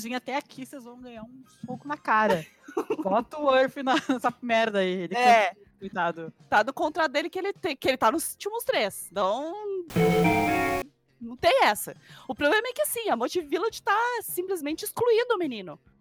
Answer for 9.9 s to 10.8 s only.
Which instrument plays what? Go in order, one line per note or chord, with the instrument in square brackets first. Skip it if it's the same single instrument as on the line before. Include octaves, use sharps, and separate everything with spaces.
[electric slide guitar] E3 F3 F#5 [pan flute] A4
[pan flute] A4
[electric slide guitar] G#2 D#4 G5 [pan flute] F5
[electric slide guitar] C#4 F#4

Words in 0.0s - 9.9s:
vêm até aqui, vocês vão ganhar um soco na cara. Bota o Earth nessa merda aí. Ele é. Cuidado. Tá do contrato dele que ele, tem, que ele tá nos últimos três. Então,